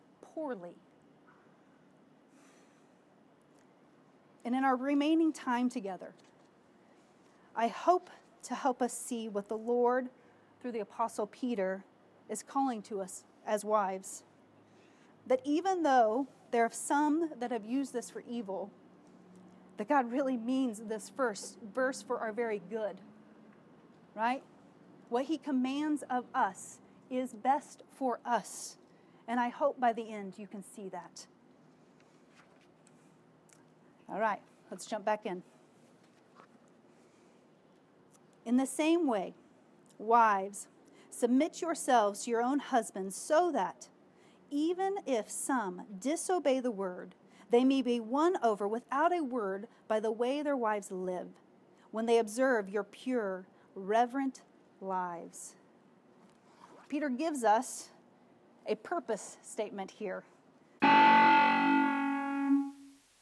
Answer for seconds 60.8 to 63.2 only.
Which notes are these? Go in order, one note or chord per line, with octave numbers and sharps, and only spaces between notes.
C#4 G#5 A5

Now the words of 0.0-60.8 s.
poorly and in our remaining time together, I hope to help us see what the Lord, through the Apostle Peter, is calling to us as wives. That even though there are some that have used this for evil, that God really means this first verse for our very good. Right? What He commands of us is best for us. And I hope by the end you can see that. All right, let's jump back in. In the same way, wives, submit yourselves to your own husbands so that, even if some disobey the word, they may be won over without a word by the way their wives live, when they observe your pure, reverent lives. Peter gives us a purpose statement here